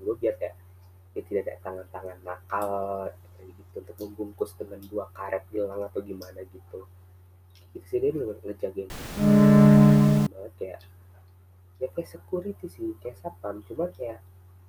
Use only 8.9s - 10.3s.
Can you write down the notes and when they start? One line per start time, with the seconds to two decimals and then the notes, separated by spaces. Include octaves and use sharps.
9.18 D3 G#3